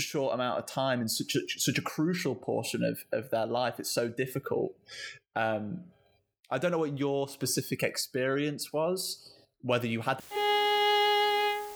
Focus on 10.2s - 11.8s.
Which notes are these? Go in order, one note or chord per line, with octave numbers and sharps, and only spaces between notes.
G#4